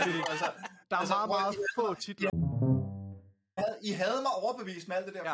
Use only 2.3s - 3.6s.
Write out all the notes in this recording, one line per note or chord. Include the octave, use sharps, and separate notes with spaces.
E2
C#3
A#2
C3
G2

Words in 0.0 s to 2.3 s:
altså, der er altså, meget, meget I få titler.